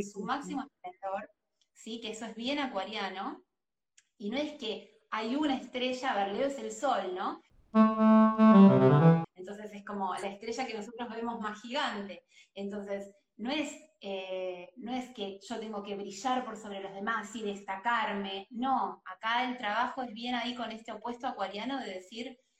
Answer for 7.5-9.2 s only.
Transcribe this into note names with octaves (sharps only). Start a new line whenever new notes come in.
A3
A3
A3
G3
C3
C3
D3
E3